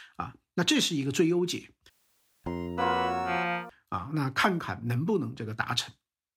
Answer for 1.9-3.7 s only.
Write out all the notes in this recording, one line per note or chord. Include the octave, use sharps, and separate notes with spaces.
F2 A#5 C6
A#3 F4 F#4 B4 C#5 E6
F3